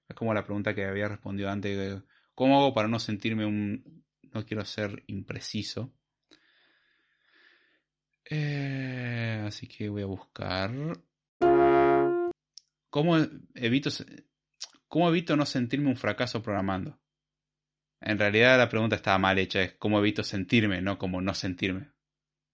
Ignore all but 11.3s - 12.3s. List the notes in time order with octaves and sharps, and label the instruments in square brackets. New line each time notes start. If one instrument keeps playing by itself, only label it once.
[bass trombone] C#3 [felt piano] F4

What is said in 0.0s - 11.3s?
Es como la pregunta que había respondido antes, ¿cómo hago para no sentirme un... no quiero ser impreciso? Eh, así que voy a buscar...